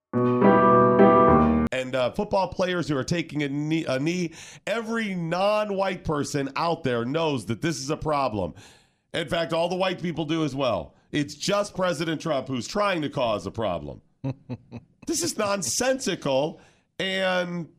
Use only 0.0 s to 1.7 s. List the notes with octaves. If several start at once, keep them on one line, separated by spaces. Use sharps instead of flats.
B2
G3 B3 E4 G4
B2
G3 B3 E4 G4
D#2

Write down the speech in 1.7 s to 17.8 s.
and uh, football players who are taking a knee, a knee, every non white person out there knows that this is a problem. In fact, all the white people do as well. It's just President Trump who's trying to cause a problem. this is nonsensical and